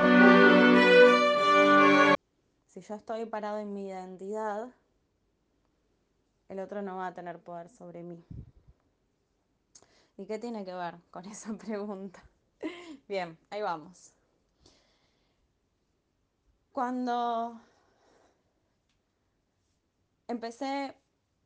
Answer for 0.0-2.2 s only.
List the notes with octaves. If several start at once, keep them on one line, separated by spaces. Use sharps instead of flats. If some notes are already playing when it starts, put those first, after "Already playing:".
Already playing: F#3 B3 D4
G4
A4
B4
D5
D3 G3 D4 D5
C#5